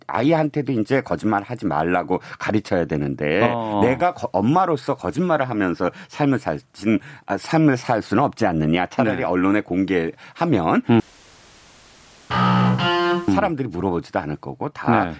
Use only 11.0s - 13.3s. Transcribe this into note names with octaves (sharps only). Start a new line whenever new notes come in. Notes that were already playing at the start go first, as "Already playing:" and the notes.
B1
F3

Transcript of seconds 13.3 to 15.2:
사람들이 물어보지도 않을 거고 다 네.